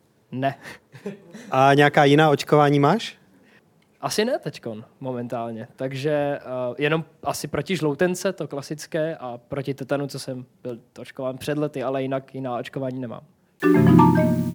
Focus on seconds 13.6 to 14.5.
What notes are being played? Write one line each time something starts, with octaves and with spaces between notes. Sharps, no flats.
F3 D4 F#4 G4 A6
G2 C3 E3 A3
F3 B3 D#4 F4
A5 A#5 D6
A#3 D#5 G6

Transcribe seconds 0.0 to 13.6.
Ne. A nějaká jiná očkování máš? Asi ne teďkon momentálně, takže uh, jenom asi proti žloutence, to klasické, a proti tetanu, co jsem byl očkován před lety, ale jinak jiná očkování nemám.